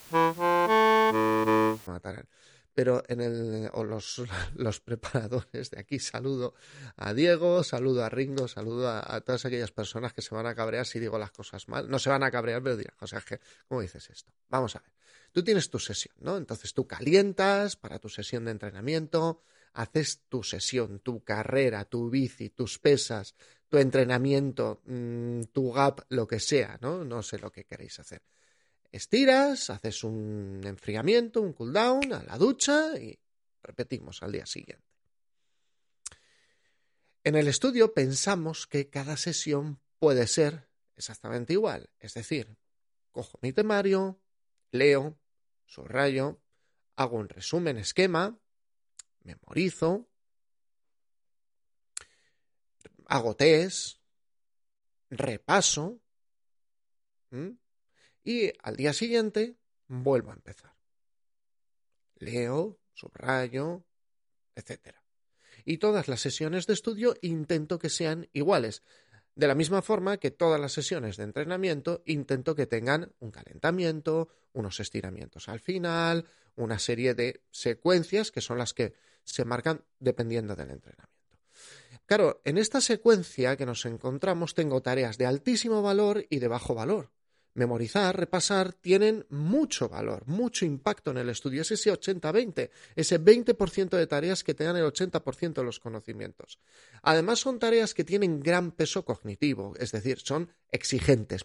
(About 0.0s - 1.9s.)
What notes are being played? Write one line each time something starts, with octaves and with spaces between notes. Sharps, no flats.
E3
F3
A3
A2
A2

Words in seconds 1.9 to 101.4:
matarán. Pero en el, o los, los preparadores de aquí, saludo a Diego, saludo a Ringo, saludo a, todas aquellas personas que se van a cabrear si digo las cosas mal. No se van a cabrear, pero dirán, o sea, que, ¿cómo dices esto? Vamos a ver. Tú tienes tu sesión, ¿no? Entonces tú calientas para tu sesión de entrenamiento, haces tu sesión, tu carrera, tu bici, tus pesas, tu entrenamiento, mm, tu gap, lo que sea, ¿no? No sé lo que queréis hacer estiras, haces un enfriamiento, un cooldown a la ducha y repetimos al día siguiente. En el estudio pensamos que cada sesión puede ser exactamente igual, es decir, cojo mi temario, leo, subrayo, hago un resumen esquema, memorizo, hago test, repaso, y al día siguiente vuelvo a empezar. Leo, subrayo, etc. Y todas las sesiones de estudio intento que sean iguales. De la misma forma que todas las sesiones de entrenamiento intento que tengan un calentamiento, unos estiramientos al final, una serie de secuencias que son las que se marcan dependiendo del entrenamiento. Claro, en esta secuencia que nos encontramos tengo tareas de altísimo valor y de bajo valor memorizar, repasar, tienen mucho valor, mucho impacto en el estudio. Es ese 80-20, ese 20% de tareas que te dan el 80% de los conocimientos. Además, son tareas que tienen gran peso cognitivo, es decir, son exigentes